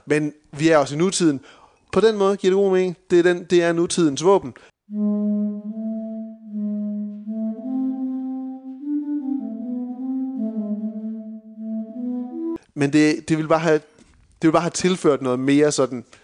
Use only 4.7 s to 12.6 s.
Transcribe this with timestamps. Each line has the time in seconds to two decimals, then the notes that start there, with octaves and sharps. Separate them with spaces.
4.89 G#3
5.58 G#3
5.67 A3
6.45 G#3
7.23 A3
7.56 B3
7.62 C4
7.96 B3
8.01 C4
8.80 D4
9.00 D4
9.19 C4
9.38 A3
9.58 B3
9.88 B3
9.97 C4
10.36 A3
10.55 G#3
10.76 A3
10.95 A3
11.53 A3
11.88 C4
11.93 B3
12.31 E4